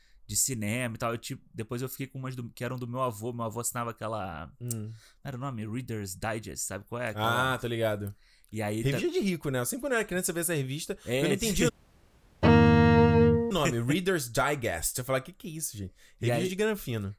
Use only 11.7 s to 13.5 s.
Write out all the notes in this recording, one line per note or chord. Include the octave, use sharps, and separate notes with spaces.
F2 G#2 D#3 A#3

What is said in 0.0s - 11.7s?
de cinema e tal. Eu, tipo, depois eu fiquei com umas do- que eram do meu avô. Meu avô assinava aquela. Hum. Não era o nome? Reader's Digest, sabe qual é? Aquela- Ah, tô ligado. E aí. tá- Revista de rico, né? Eu sempre quando eu era criança eu via essa revista, É, eu não entendi o